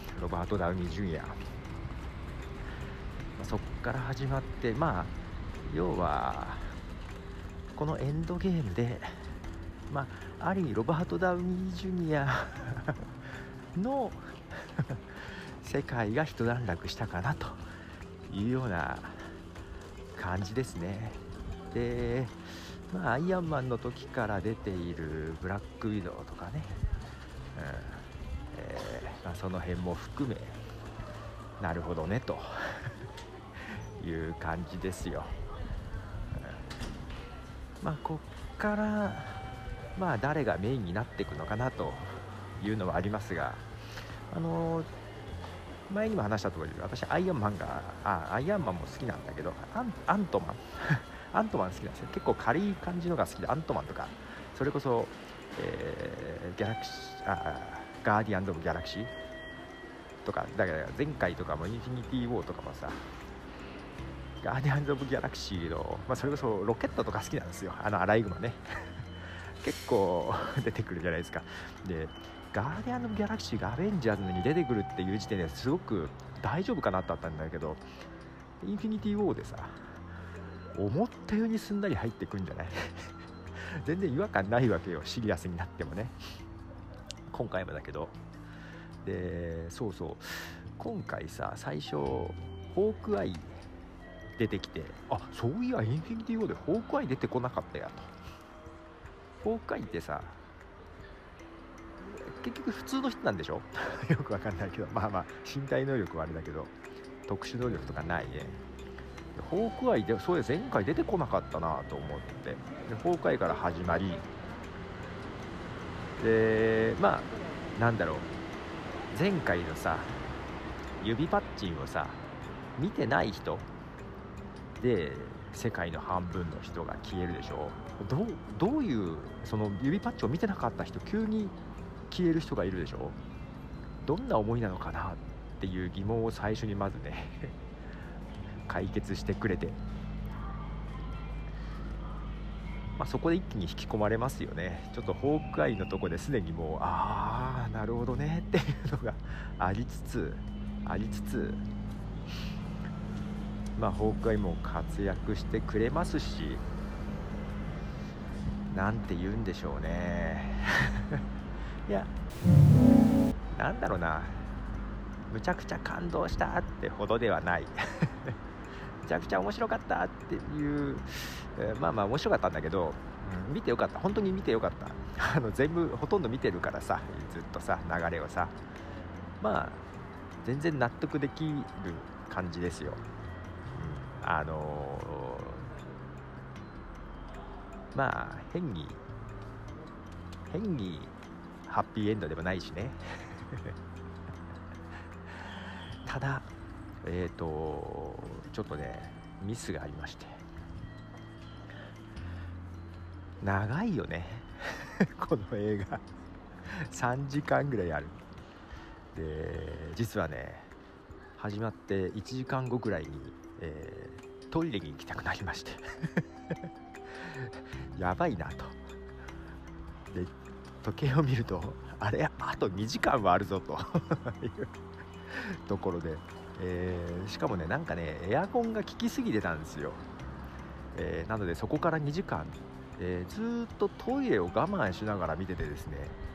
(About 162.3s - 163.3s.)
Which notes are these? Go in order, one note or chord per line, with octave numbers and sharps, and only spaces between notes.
F#1 F#2 A2 D3 F3
G#1 D#2 G3 A3 B3 C#4